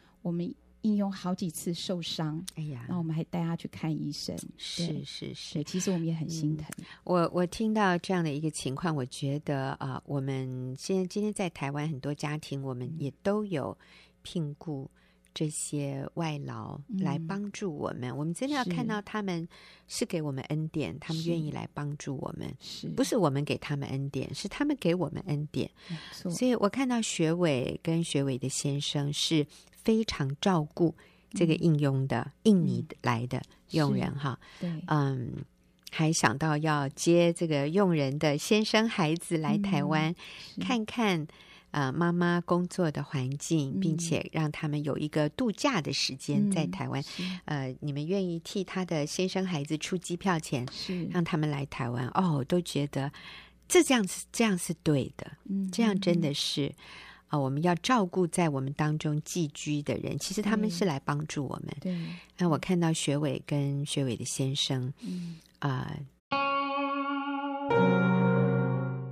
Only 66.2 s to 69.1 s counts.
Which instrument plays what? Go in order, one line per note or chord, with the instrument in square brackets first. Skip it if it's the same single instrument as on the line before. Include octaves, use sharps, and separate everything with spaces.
[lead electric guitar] C#4
[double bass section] C3 F#3 [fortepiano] A#4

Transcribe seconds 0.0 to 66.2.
我们。应用好几次受伤，哎呀，那我们还带他去看医生，是是是，其实我们也很心疼。嗯、我我听到这样的一个情况，我觉得啊、呃，我们现在今天在台湾很多家庭，我们也都有聘雇这些外劳来帮助我们。嗯、我们真的要看到他们是给我们恩典，他们愿意来帮助我们，是。不是我们给他们恩典，是他们给我们恩典。所以我看到学伟跟学伟的先生是。非常照顾这个应用的、嗯、印尼来的佣人哈，对，嗯，还想到要接这个佣人的先生孩子来台湾、嗯、看看，呃，妈妈工作的环境，嗯、并且让他们有一个度假的时间在台湾。嗯、呃，你们愿意替他的先生孩子出机票钱，是。让他们来台湾？哦，都觉得这这样子这样是对的，嗯，这样真的是。啊、呃，我们要照顾在我们当中寄居的人，其实他们是来帮助我们。对，那我看到学伟跟学伟的先生，嗯啊、呃，